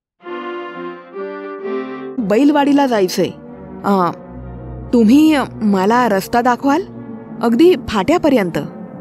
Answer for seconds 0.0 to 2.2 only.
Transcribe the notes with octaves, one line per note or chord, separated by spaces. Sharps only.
F3 B3 D4 F4
F3 C4
G3 D4 G4
D3 A3 C4 G4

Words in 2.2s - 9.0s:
बैलवाडीला जायचंय. तुम्ही मला रस्ता दाखवाल? अगदी फाट्यापर्यंत.